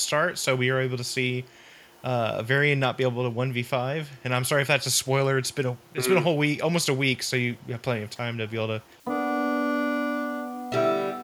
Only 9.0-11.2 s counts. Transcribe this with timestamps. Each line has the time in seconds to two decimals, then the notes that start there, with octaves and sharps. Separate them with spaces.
9.06 B3 D4
10.72 D3 G3 E4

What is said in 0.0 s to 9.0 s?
start, so we were able to see. Uh, a variant not be able to one v five, and I'm sorry if that's a spoiler. It's been a it's been a whole week, almost a week, so you have plenty of time to be able to